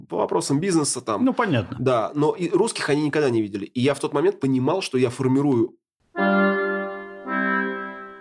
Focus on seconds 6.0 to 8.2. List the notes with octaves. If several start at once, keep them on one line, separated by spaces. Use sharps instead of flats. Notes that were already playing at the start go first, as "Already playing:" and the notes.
G3 D4 F4
G3 C4 E4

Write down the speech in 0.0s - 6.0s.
По вопросам бизнеса там. Ну, понятно. Да, но и русских они никогда не видели. И я в тот момент понимал, что я формирую